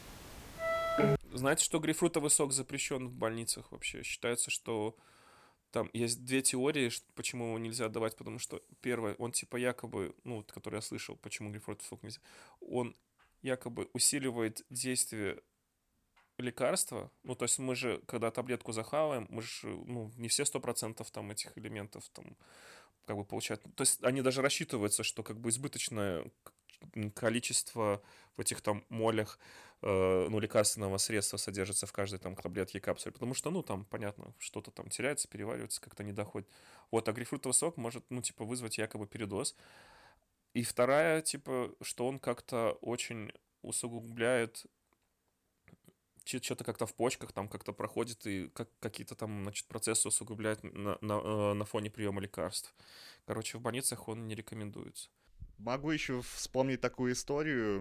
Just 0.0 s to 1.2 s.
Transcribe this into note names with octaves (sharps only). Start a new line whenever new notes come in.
E5
D3 G#3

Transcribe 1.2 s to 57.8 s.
Знаете, что грейпфрутовый сок запрещен в больницах вообще? Считается, что там есть две теории, почему его нельзя давать, потому что первое, он типа якобы, ну, вот, который я слышал, почему грейпфрутовый сок нельзя, он якобы усиливает действие лекарства, ну, то есть мы же, когда таблетку захаваем, мы же, ну, не все сто процентов там этих элементов там как бы получают. То есть они даже рассчитываются, что как бы избыточное количество в этих там молях э, ну, лекарственного средства содержится в каждой там таблетке капсуле, потому что, ну, там, понятно, что-то там теряется, переваривается, как-то не доходит. Вот, а грейпфрутовый сок может, ну, типа, вызвать якобы передоз. И вторая, типа, что он как-то очень усугубляет что-то как-то в почках там как-то проходит и как какие-то там, значит, процессы усугубляют на, на, э, на фоне приема лекарств. Короче, в больницах он не рекомендуется. Могу еще вспомнить такую историю.